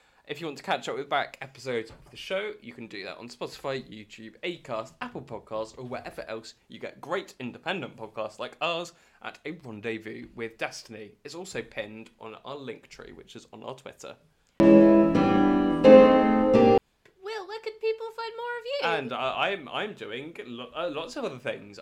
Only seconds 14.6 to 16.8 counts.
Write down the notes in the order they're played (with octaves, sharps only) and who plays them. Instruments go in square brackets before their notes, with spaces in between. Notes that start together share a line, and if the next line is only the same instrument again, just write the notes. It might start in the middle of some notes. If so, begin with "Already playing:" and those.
Already playing: [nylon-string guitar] E3 G#3 C#4 E4
E3 G3 B3 D4
A3 C4 D#4 G#4 C5
A#3 D4 G4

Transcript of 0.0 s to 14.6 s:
If you want to catch up with back episodes of the show, you can do that on Spotify, YouTube, Acast, Apple Podcasts, or wherever else you get great independent podcasts like ours at A Rendezvous with Destiny. It's also pinned on our link tree, which is on our Twitter.